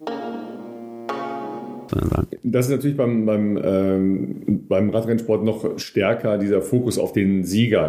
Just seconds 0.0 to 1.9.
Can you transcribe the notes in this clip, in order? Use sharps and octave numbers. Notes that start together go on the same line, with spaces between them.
D#3
C#3 A#3
A#2
G#2
A#2
B2
A#2
C#3 C#4
G#2
A#2
B2